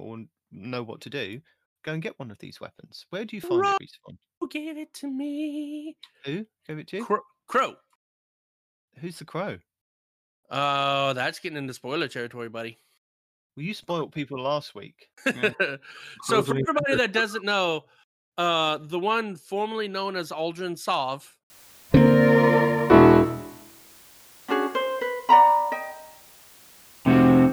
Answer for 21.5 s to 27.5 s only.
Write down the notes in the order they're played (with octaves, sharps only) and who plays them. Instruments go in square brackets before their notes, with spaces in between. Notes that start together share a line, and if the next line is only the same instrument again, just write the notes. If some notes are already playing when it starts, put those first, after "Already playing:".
[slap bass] D3 A#3 [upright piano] C4 [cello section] F4 A#4 D5
[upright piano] E1 E4 [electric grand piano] G#3 D4 F#4
[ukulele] C#4 D4 F#4 G#4
C5
B4
D5 F#5 A#5 B5
D#5 G5
[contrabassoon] F1 [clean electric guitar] C3 C4 F#4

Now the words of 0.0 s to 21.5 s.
or know what to do, go and get one of these weapons? Where do you find Right. it, Respawn? Who gave it to me? Who gave it to you? Crow. Crow. Who's the crow? Oh, that's getting into spoiler territory, buddy. Well, you spoiled people last week. so for are- everybody that doesn't know, uh, the one formerly known as Uldren Sov,